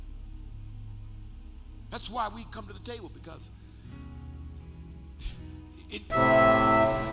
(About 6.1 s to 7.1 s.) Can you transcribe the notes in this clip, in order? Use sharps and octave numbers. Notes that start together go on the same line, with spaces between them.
A2 C3 E5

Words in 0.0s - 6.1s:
That's why we come to the table because it,